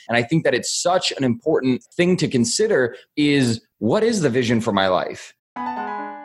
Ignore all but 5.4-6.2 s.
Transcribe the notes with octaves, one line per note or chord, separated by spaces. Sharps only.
B3 G#5 B5
F#5 A5
G#3 F#5 A5
G#5 B5
D4